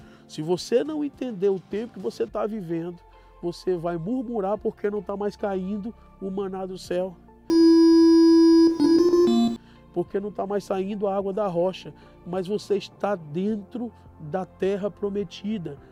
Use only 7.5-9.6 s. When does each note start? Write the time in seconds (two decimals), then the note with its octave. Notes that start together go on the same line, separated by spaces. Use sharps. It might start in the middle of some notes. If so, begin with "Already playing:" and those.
Already playing: E4
8.80 D4
8.84 E4
8.99 F4
9.13 F4
9.27 A#3